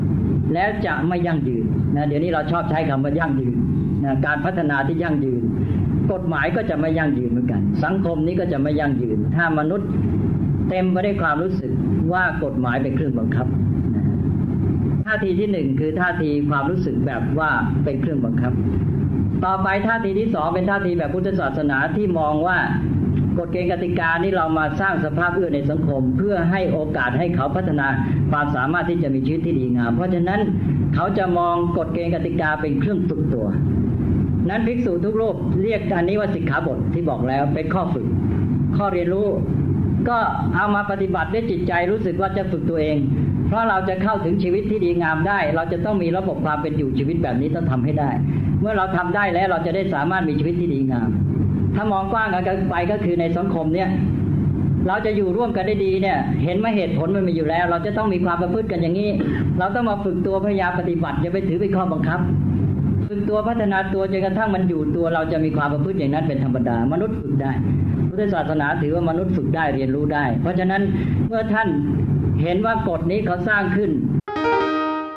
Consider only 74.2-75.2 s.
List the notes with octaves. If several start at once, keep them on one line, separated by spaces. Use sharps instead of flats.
G#4
D#4
A#4
G4
D#4